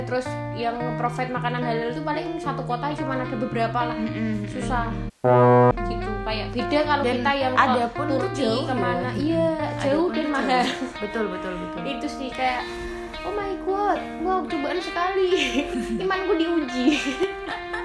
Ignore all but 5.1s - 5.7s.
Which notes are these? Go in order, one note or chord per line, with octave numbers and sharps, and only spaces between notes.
B2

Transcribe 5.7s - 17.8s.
gitu. Kayak beda kalau Dan kita yang ada pun Turki jauh ya. ke mana. Iya jauh dan mahal betul betul betul. Itu sih kayak oh my god wow cobaan sekali. Imanku diuji.